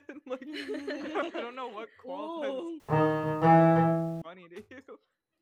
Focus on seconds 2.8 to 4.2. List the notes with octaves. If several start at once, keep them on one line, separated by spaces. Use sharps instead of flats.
D#3
E3